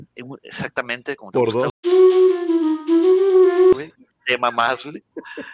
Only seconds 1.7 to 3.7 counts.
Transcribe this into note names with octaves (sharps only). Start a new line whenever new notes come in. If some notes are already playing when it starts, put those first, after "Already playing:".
F4
F#4
F#4
F4
E4
D#4
E4
F#4
G4
F#4
F4
F#4